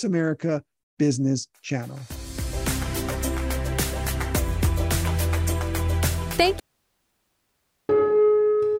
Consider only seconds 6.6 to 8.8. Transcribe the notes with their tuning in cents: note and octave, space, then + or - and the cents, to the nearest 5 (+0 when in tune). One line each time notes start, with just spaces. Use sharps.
G#4 +30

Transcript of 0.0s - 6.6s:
America Business Channel. Thank